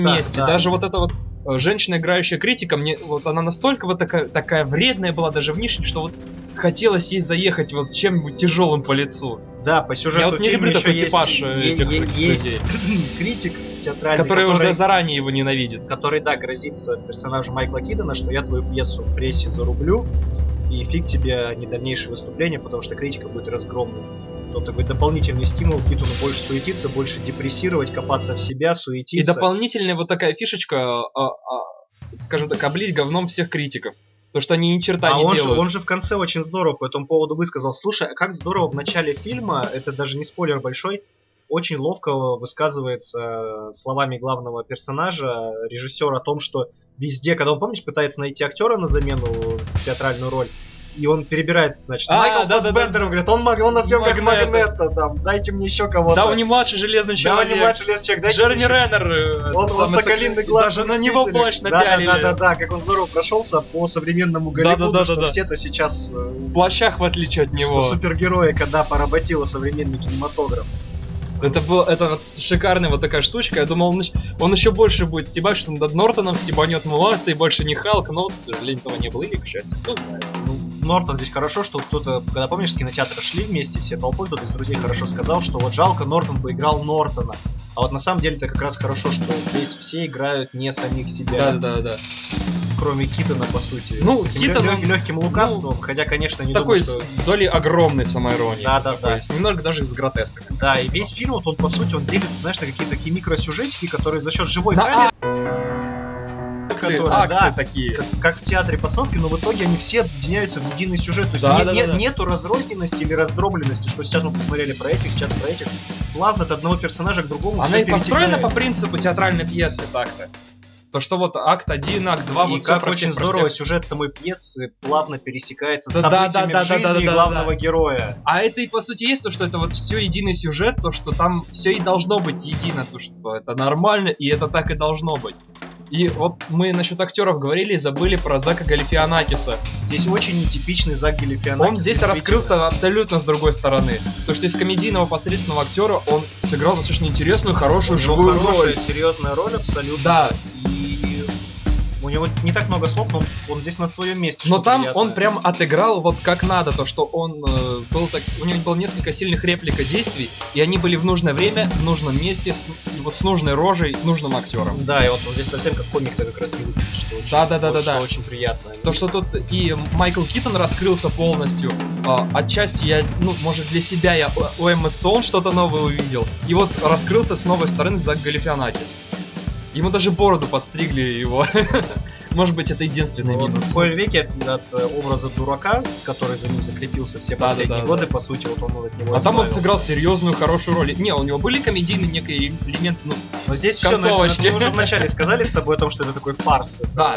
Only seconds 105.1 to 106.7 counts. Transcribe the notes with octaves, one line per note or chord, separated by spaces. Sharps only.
B2 B4
C#2
E2
E2
B2
B2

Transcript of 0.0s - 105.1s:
месте. да. Даже вот эта вот женщина, играющая критика, мне вот она настолько вот такая, такая вредная была даже внешне, что вот хотелось ей заехать вот чем-нибудь тяжелым по лицу. Да, по сюжету Я вот не люблю такой есть- типаж э, е- этих есть людей, критик театральный, которые который, уже заранее его ненавидят. который, да, грозится персонажу Майкла Кидона, что я твою пьесу в прессе зарублю, и фиг тебе не дальнейшее выступление, потому что критика будет разгромной. То такой дополнительный стимул Китону больше суетиться, больше депрессировать, копаться в себя, И суетиться. дополнительная вот такая фишечка, а, а, скажем так, облить говном всех критиков. То, что они ни черта А не он же, делают. он же в конце очень здорово по этому поводу высказал. Слушай, а как здорово в начале фильма, это даже не спойлер большой, очень ловко высказывается словами главного персонажа, режиссера о том, что везде, когда он, помнишь, пытается найти актера на замену в театральную роль, и он перебирает, значит, А, Майкл да-да-да. Фассбендер, он говорит, он, он на съемках. Магнета, там, дайте мне еще кого-то. Да, он не младший железный Да, он человек. не младший лес человек, дайте еще- Реннер. э, он, он соколиный сок- глаз. Даже на него плащ да, напялили. Да, да, да, да, как он здорово прошелся по современному Да, да, Голливуду, да, да, что да. все-то сейчас э, В плащах, в отличие от него. что супергерои, когда поработила современный кинематограф. Это был, это вот шикарная вот такая штучка. Я думал, он, он еще больше будет стебать, что над Нортоном стебанет, ладно, ты больше не Халк, но, к сожалению, этого не было, или, к счастью, кто знает. Ну, Нортон здесь хорошо, что кто-то, когда помнишь, с кинотеатра шли вместе, все толпой, кто-то из друзей хорошо сказал, что вот жалко, Нортон поиграл Нортона. А вот на самом деле это как раз хорошо, что здесь все играют не самих себя, Да-да-да. Кроме Китона, по сути. Ну, Таким Китон, лё- он- легким лукавством, хотя, конечно, не такой думаю, что... с долей огромной самоиронии. Да-да-да. такой, с- Немного даже с гротесками. Да, и весь фильм, вот он, по сути, он делится, знаешь, на какие-то такие микросюжетики, которые за счет живой На камеры,